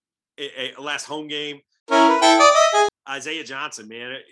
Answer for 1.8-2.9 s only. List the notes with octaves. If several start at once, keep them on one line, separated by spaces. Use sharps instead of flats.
C#4 E4 A#4
B4
E4 A4 G5
D5 D#6
D#5 E5 D#6
G#4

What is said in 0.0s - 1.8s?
a, a, last home game,